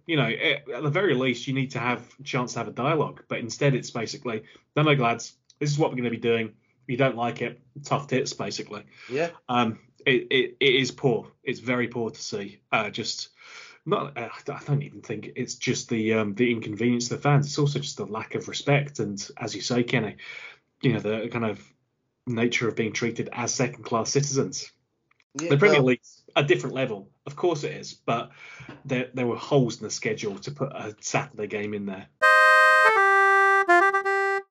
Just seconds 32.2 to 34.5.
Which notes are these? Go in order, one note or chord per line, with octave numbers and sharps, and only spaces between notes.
C5 D#5
A4
G4
F4
G4
G4
G4